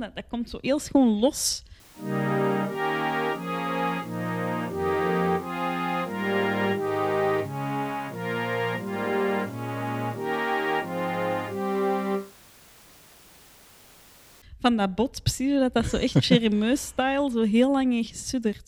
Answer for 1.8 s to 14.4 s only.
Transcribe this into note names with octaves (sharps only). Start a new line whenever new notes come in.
C#3 G3 A#3 D#4
D#3 A#3 C#4 G4 A#4
F3 A#3 C#4 G#4
A#2 F3 A#3 D#4
F2 D#3 A#3 D#4 G4
F3 C4 F4 G#4
G#2 G3 A#3 F4 A#4
G#2 D#3 G#3 D#4 G4
C#3 G#3 C#4
A#2 F3 A#3 F4 A#4
G#2 G3 A#3 F4
A#2 G#3 C#4
D#3 A#3 C#4 G4 A#4
G#2 F3 G#3 C4 F4
G3 C4 G4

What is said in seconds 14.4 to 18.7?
van dat bot. Precies dat dat zo echt Cheremeus-style zo heel lang heeft gesudderd.